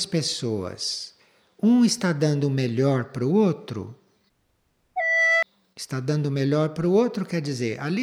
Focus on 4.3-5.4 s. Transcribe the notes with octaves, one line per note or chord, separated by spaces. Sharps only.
F#5
E5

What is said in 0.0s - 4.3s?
pessoas, um está dando o melhor para o outro?